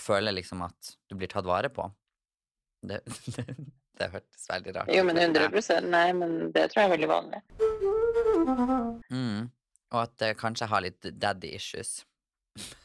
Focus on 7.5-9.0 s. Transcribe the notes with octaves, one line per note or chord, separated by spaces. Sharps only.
A4
G4
A4
A#4
A#4
A4
E4
C4
B3
C4
A#3